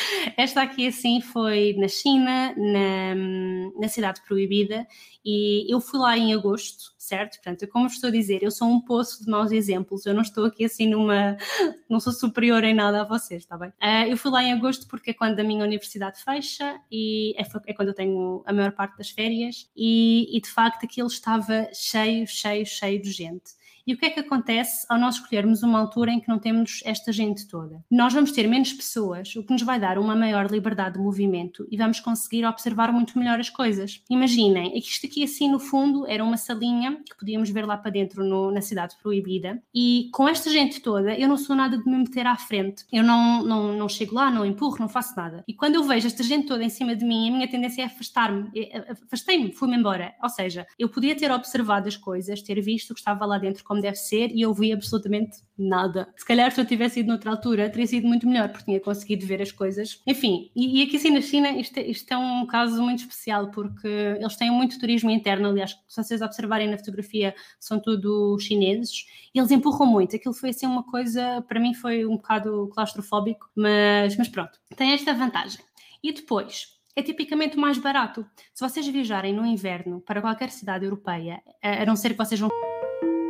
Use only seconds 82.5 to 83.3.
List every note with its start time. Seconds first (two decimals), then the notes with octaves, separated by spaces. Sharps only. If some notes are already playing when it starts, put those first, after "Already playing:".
Already playing: A#4
82.63 E5
82.82 C5
83.02 E4